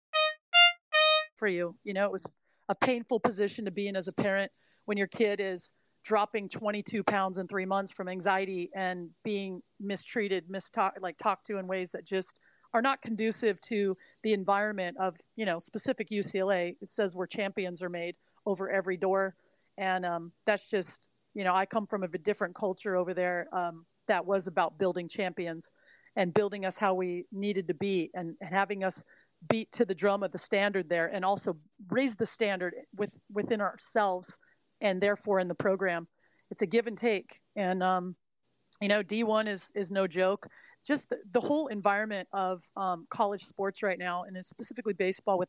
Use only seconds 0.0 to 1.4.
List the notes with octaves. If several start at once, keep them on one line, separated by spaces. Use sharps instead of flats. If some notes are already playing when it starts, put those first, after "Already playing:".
D#5
F5
D#5